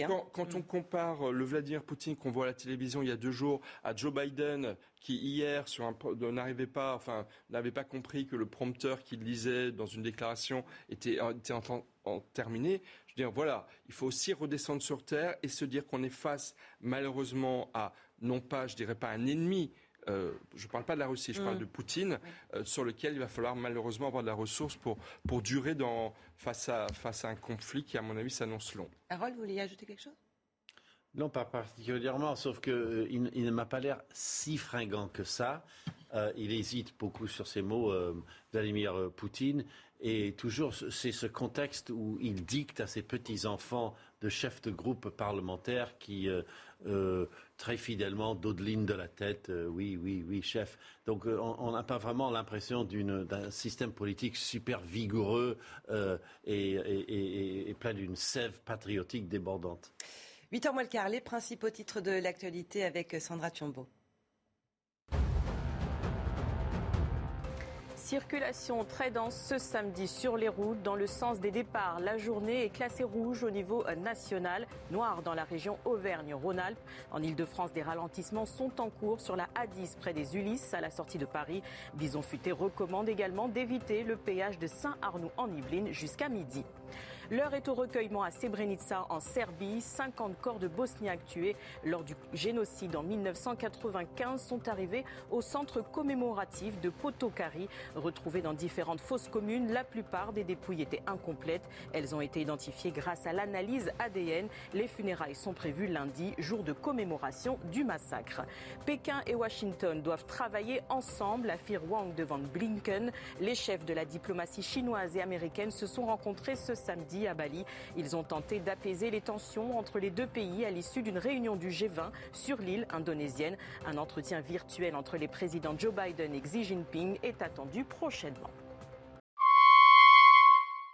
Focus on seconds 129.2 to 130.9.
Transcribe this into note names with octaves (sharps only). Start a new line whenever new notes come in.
C6 C#6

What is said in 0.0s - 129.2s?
Hein. Quand, on mm. compare le Vladimir Poutine qu'on voit à la télévision il y a deux jours à Joe Biden, qui hier n'arrivait pas, enfin, n'avait pas compris que le prompteur qu'il lisait dans une déclaration était, était en, en terminé. Je veux dire, voilà, il faut aussi redescendre sur terre et se dire qu'on est face, malheureusement, à non pas, je dirais pas un ennemi, euh, je ne parle pas de la Russie, je parle mm. de Poutine, euh, sur lequel il va falloir malheureusement avoir de la ressource pour, pour durer dans, face, à, face à un conflit qui, à mon avis, s'annonce long. Harold, vous vouliez ajouter quelque chose? Non, pas particulièrement, sauf qu'il euh, il ne m'a pas l'air si fringant que ça. il hésite beaucoup sur ses mots, Vladimir Poutine. Et toujours, c'est ce contexte où il dicte à ses petits-enfants de chefs de groupe parlementaires qui, euh, euh, très fidèlement, dodelinent de la tête, euh, oui, oui, oui, chef. Donc on n'a pas vraiment l'impression d'un système politique super vigoureux et, plein d'une sève patriotique débordante. 8 h moins le les principaux titres de l'actualité avec Sandra Thiombo. Circulation très dense ce samedi sur les routes dans le sens des départs. La journée est classée rouge au niveau national, noire dans la région Auvergne-Rhône-Alpes. En Ile-de-France, des ralentissements sont en cours sur la A10 près des Ulysses à la sortie de Paris. Bison Futé recommande également d'éviter le péage de Saint-Arnoux en Yvelines jusqu'à midi. L'heure est au recueillement à Srebrenica en Serbie. 50 corps de Bosniaques tués lors du génocide en 1995 sont arrivés au centre commémoratif de Potokari, retrouvé dans différentes fosses communes. La plupart des dépouilles étaient incomplètes. Elles ont été identifiées grâce à l'analyse ADN. Les funérailles sont prévues lundi, jour de commémoration du massacre. Pékin et Washington doivent travailler ensemble, affirme Wang devant Blinken. Les chefs de la diplomatie chinoise et américaine se sont rencontrés ce samedi à Bali. Ils ont tenté d'apaiser les tensions entre les deux pays à l'issue d'une réunion du G20 sur l'île indonésienne. Un entretien virtuel entre les présidents Joe Biden et Xi Jinping est attendu prochainement.